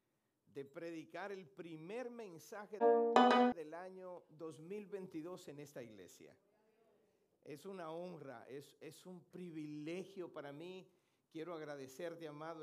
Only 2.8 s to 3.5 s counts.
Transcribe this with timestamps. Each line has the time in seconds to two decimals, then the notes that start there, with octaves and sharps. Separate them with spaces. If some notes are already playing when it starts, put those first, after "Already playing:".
Already playing: A#3 D4
3.16 B3
3.31 B3